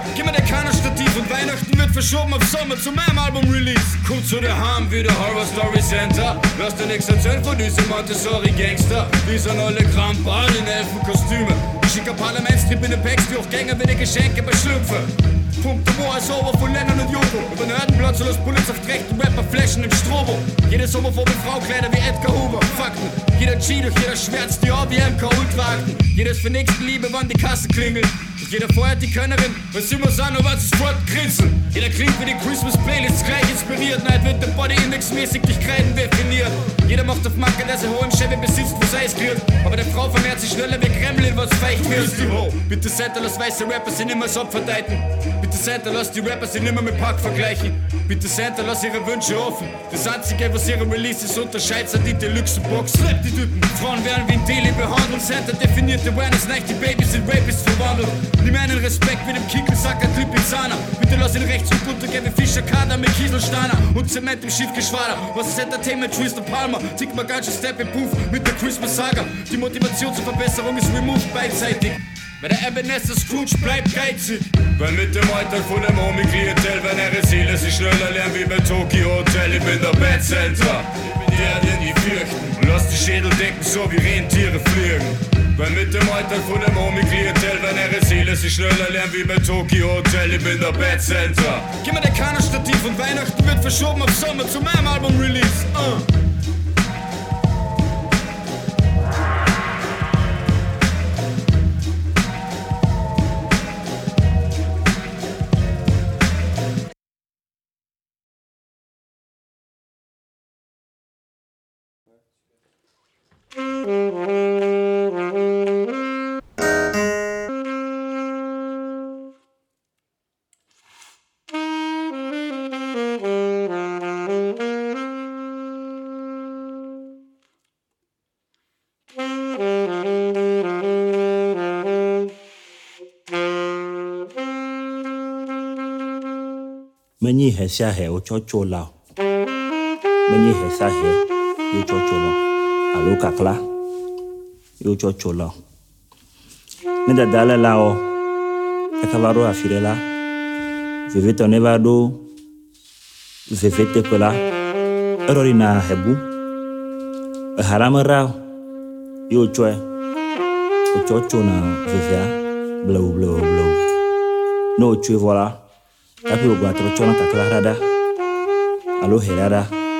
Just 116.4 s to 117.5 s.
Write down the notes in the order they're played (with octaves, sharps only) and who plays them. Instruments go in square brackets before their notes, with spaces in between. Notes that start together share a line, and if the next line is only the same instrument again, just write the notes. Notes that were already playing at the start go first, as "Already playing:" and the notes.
[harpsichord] E2 D#4
G#3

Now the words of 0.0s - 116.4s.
Gib mir der Kannerstativ und Weihnachten wird verschoben auf Sommer zu meinem Album-Release. Kurz zu der Harm wie der Horror Story Center. Lass dir nichts erzählen von diesem Montessori-Gangster. Wir sind alle Kramper in Elfenkostüme. Ich schicke Parlamentstrip in den Packs, die auch Gänger wie die Geschenke bei Schlümpfe. Pumpt der Moor ist over von Lennon und Joko. Über den Erdenplatz und das Bullets auf rechten Rapper flashen im Strobo. Jede homophobe Frau Kleider wie Edgar Hoover. Fakten. Jeder G durch jeder Schmerz, die wie MK Ultraakten. Jeder ist für Nächstenliebe, wann die Kasse klingelt. Und jeder feuert die Könnerin, was immer sagen, was es fortgrinsen. Jeder klingt wie die Christmas Playlists gleich inspiriert. Neid wird der Body Index mäßig durch Kreiden definiert. Jeder macht auf Macke, der sein hohem Chevy besitzt, wo Eis kriegt. Aber der Frau vermehrt sich schneller wie Kremlin, was feucht wird. Bitte Santa, lass weiße Rapper sind immer so verdeuten. Bitte Santa, lass die Rapper sich nimmer mit Pack vergleichen. Bitte Santa, lass ihre Wünsche offen. Das einzige, was ihre Releases unterscheidet, sind die Deluxe-Box. Slap die Typen. Frauen werden wie ein Daily behandelt. Santa definiert Awareness, nicht die Babys in Rapists verwandelt. Nimm einen Respekt mit dem Kickelsacker Clip Insana. Bitte lass ihn rechts und runtergehen wie Fischer Kader mit Kieselsteiner. Und Zement im Schiffgeschwader. Was ist Entertainment? Twister Palmer. Tick mal ganz schön Step im Puff mit der Christmas Saga. Die Motivation zur Verbesserung ist removed beidseitig. Weil der Ebenezer Scrooge bleibt geizig. Weil mit dem Alltag von dem Homie Klientel, wenn ihre Seele sich schneller lernen wie bei Tokyo Hotel. Ich bin der Bad Center. Der, den die fürchten. Lass die Schädel decken, so wie Rentiere fliegen. Weil mit dem Alltag von dem Homie-Klientel, wenn ihre Seele sich schneller lernen wie beim Tokyo Hotel, ich bin der Bad Center. Gib mir den Kannerstativ und Weihnachten wird verschoben auf Sommer zu meinem Album-Release. Uh.